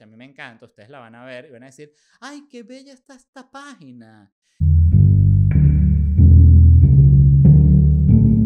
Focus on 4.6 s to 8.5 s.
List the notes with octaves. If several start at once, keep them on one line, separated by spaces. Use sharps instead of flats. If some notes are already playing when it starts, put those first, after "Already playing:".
Already playing: E2 D3 F#3
G1 G2 D3
D2 D3 F#3
E2 B2 G3 C#4
C#2 C#3 F#3
D2 D3 F#3
B1 A2 E3 A3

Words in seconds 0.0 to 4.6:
A mí me encanta. Ustedes la van a ver y van a decir, ay, qué bella está esta página.